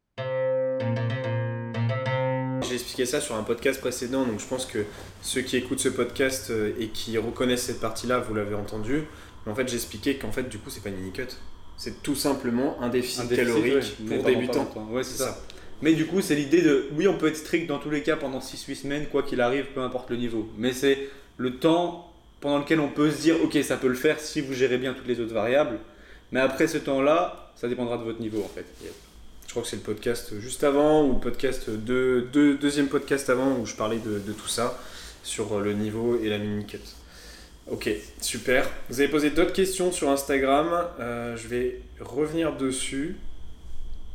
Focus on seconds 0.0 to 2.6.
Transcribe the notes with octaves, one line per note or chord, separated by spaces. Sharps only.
C3
A#2
A#2
C3
A#2
A#2
C3
C3